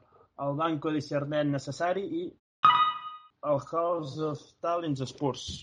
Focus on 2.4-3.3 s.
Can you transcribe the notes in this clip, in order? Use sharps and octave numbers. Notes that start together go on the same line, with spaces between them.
D#6
B5
D#6